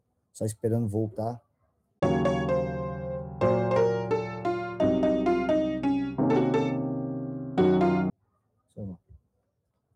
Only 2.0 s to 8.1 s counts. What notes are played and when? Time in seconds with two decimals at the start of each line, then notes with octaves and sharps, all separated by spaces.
2.02 D#2 C#3 F#3 A#3 C#5
2.25 C#5
2.49 C5
3.41 A#2 F#3 A#3 C5
3.71 C5
3.76 A#4
4.11 A4
4.45 F4
4.80 C2 C3 F#3 D#4
5.03 D#4
5.26 F4
5.49 D#4
5.83 C#4
6.18 C3 D#3 A#3 C#4
6.30 A4
6.36 F#4
6.54 A4
7.57 F#2 D#3 F#3 F#4
7.81 F4